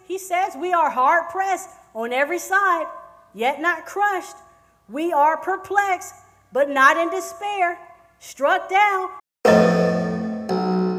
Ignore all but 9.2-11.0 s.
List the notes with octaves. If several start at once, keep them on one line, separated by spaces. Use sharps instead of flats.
F2 A2 B3 B4 D#5
B1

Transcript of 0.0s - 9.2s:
He says, We are hard pressed on every side, yet not crushed. We are perplexed, but not in despair. Struck down,